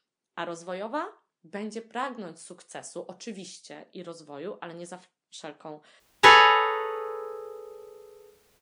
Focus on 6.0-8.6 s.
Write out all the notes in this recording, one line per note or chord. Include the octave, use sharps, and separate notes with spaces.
G#4 A4 B4 C#5 G#5 A#5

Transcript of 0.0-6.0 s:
a rozwojowa będzie pragnąć sukcesu, oczywiście, i rozwoju, ale nie za wszelką